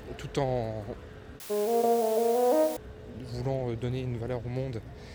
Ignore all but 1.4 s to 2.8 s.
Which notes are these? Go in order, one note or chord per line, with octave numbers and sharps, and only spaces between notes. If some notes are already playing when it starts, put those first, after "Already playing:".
G#3
A#3
A#3
A3
A#3
B3
D#4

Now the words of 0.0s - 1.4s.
tout en